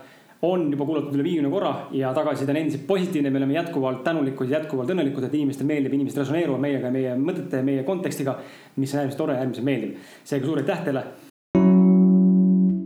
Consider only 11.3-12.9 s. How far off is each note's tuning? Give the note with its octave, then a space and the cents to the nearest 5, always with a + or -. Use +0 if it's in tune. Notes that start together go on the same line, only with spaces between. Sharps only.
F#3 +10 C#4 +0 E4 +0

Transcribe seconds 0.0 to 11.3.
on juba kuulatud üle viiekümne korra ja tagasiside on endiselt positiivne, me oleme jätkuvalt tänulikud, jätkuvalt õnnelikud, et inimestele meeldib, inimesed resoneeruvad meiega, meie mõtete, meie kontekstiga. mis on äärmiselt tore ja äärmiselt meeldiv. seega suur aitäh teile.